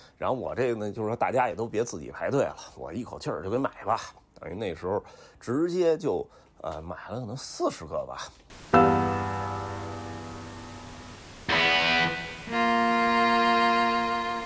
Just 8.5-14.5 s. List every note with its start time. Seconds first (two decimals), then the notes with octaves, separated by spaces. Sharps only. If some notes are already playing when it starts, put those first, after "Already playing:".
8.73 E2 G2 B3 F5 E6
11.49 E2 B3
12.49 A#3 F4